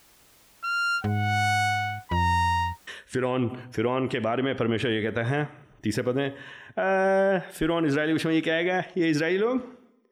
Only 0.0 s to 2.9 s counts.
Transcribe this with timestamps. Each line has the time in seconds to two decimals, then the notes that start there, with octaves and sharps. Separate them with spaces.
0.64 F6
1.04 G#2 F#5
2.11 F2 A#5